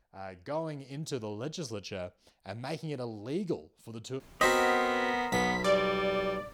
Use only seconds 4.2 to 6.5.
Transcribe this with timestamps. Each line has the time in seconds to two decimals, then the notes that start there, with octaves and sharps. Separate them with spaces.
4.41 B3 C4 F#4 A#4 C5 D#5 B6
5.32 B1 B3 B6
5.64 G3 D5